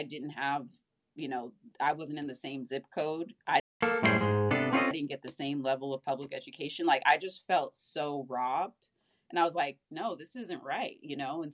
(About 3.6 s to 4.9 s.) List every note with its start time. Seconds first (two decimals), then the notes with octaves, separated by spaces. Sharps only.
3.82 A#3 A4
4.02 F#2 A2 G3 E4 G#4 C5
4.21 G#2 G#3
4.51 C3 B3 D4 A4
4.73 C4 C#4 F4 G4 A4 D#5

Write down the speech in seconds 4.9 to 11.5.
didn't get the same level of public education. Like, I just felt so robbed. And I was like, no, this isn't right, you know? And